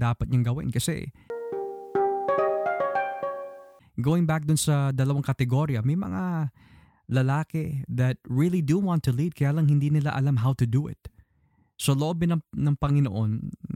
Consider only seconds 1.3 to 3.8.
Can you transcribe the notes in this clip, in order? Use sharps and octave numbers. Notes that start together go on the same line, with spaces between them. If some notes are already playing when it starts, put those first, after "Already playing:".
Already playing: A#4
G4
G4
C#5
G4 D#5
F5
C#5
G5
C#5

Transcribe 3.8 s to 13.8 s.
going back dun sa dalawang kategorya, may mga lalaki that really do want to lead kaya lang hindi nila alam how to do it. So loobin ng, ng Panginoon,